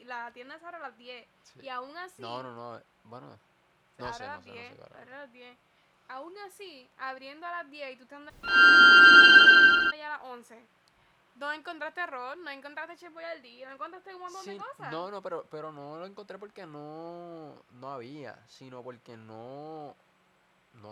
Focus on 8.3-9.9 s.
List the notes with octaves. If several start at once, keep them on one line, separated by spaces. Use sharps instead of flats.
F6 G6